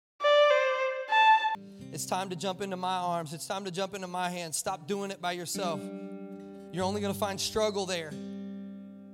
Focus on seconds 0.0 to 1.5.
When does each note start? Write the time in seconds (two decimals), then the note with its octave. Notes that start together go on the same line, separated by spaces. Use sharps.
0.22 D5
0.50 C5
1.10 A5